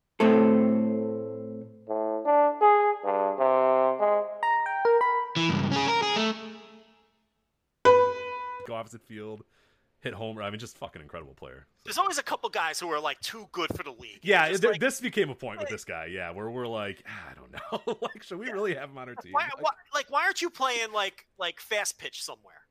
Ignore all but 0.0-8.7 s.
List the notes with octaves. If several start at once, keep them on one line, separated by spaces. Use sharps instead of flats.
A2 A3 C4 A4
A2
D4
G#4
G2
C3
G#3
A#5
G5
A#4
B5
E3
C#2 G2
C#4 G#4
A#4
G#4
A3
B4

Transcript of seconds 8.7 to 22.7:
go opposite field, hit homer. I mean, just fucking incredible player. There's always a couple guys who are like too good for the league. Yeah, Just th- like, this became a point with this guy. Yeah, where we're like, ah, I don't know, like should we really have him on our team? why, Like, why, like why aren't you playing like like fast pitch somewhere?